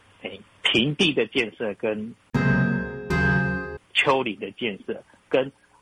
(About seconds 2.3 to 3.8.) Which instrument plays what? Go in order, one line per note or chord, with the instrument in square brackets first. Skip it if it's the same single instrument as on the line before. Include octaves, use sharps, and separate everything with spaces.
[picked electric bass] C#2 C3 F#3 A#3 [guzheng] G#4 C5
[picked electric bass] D#2 C#3 F#3 [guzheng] G#4 C5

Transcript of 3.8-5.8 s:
丘陵的建设，跟